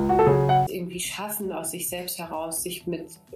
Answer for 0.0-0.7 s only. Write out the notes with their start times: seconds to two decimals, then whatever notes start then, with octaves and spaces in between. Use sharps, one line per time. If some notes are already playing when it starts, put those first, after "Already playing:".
Already playing: C#2
0.09 F#4
0.19 A4
0.26 C#3 F#3 G#4
0.49 F#5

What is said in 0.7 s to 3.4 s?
irgendwie schaffen, aus sich selbst heraus, sich mit